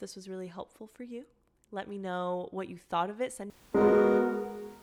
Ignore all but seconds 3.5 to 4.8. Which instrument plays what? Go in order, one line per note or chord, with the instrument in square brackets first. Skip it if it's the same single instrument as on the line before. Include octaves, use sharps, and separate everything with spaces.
[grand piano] G#3 [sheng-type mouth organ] B3 F#4 A#4